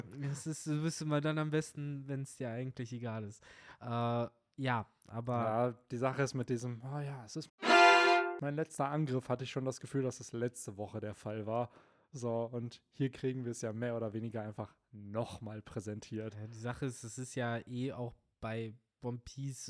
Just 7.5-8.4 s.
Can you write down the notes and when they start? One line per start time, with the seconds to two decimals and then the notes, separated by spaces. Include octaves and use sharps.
7.64 F4 G4 B4 F5 A5